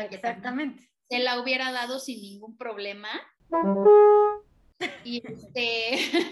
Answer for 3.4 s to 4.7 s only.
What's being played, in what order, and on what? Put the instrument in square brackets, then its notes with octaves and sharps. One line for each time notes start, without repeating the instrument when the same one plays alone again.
[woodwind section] E4
G3
G3
G#4